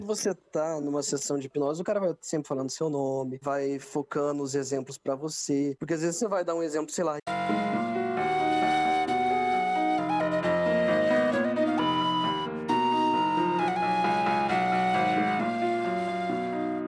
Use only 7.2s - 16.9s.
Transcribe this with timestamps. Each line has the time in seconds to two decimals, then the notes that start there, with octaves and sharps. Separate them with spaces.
7.27 F#1 F5
7.49 G#3
7.73 A#2
7.95 F#4
8.17 D#2 F#5
8.40 D#4
8.62 D#2
8.85 D#2
9.08 B2 F#5
9.31 G#4
9.53 B1
9.75 D#4
9.98 F1 F5
10.09 G#5
10.20 F1 D#5
10.31 D#5
10.43 F2 D#5
10.66 A#3
10.88 G#1
11.10 B3
11.33 A#2 C#5
11.45 D#5
11.56 D#4 D#5
11.67 F5
11.78 F1 B5
12.01 F1
12.24 D#2
12.46 A#3
12.69 B2 A#5
12.92 D#4
13.13 F#1
13.37 F3
13.59 B1 G#5
13.68 F#5
13.76 G#5
13.82 B1
14.04 C#2
14.26 C#2
14.49 B1 F#5
14.72 B1
14.94 G#1
15.17 G#3
15.39 A#2 F5
15.62 F4
15.84 F#2
16.07 F#2
16.29 B2
16.53 D#4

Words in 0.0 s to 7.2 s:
quando você tá numa sessão de hipnose, o cara vai sempre falando seu nome, vai focando os exemplos para você, porque às vezes você vai dar um exemplo, sei lá,